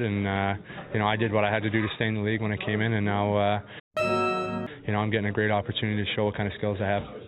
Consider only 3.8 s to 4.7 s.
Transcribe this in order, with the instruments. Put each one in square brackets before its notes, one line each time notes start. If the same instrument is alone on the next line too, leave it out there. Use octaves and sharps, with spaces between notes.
[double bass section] G#1 F#3 A#3 [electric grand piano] D#5 [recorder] E6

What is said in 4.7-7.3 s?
you know I'm getting a great opportunity to show what kind of skills I have.